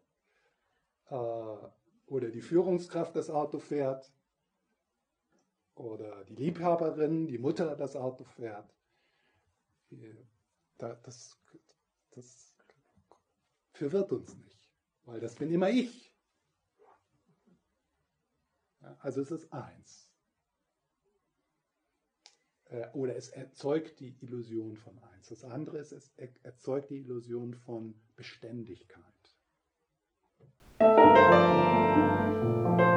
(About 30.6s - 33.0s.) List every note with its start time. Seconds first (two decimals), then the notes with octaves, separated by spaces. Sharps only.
30.80 A3 E5
30.98 A#4
31.04 G2
31.15 C5
31.27 F3 D5
31.50 G1
31.73 A3
31.96 G2
32.19 A3
32.42 A#2
32.65 F3
32.79 C5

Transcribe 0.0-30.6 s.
Äh, oder die Führungskraft das Auto fährt, oder die Liebhaberin, die Mutter das Auto fährt, das, das verwirrt uns nicht, weil das bin immer ich. Also es ist eins. Äh, oder es erzeugt die Illusion von eins. Das andere ist, es erzeugt die Illusion von Beständigkeit.